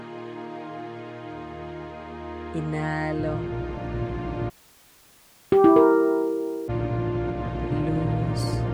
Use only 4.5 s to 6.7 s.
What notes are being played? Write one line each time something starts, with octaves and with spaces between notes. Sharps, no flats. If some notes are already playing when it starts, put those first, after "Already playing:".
G4
E4
A#4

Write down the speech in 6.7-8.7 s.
luz